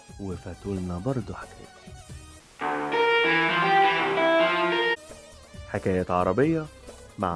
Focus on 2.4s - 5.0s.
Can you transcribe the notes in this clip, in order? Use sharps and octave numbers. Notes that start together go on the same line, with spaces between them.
D2
A#4
E3
F3
G4
E3
C2
E4
F3
A#4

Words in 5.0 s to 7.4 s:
حكاية عربية مع